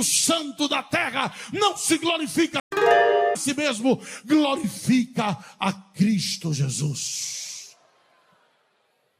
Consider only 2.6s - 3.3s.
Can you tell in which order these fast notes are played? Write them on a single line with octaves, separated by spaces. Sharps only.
G4 G#4 A#4 F5 D5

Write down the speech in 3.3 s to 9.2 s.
a si mesmo, glorifica a Cristo Jesus.